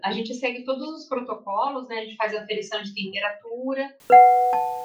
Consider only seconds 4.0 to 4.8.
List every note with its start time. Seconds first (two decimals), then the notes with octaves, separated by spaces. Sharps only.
4.10 B4 F#5
4.53 A5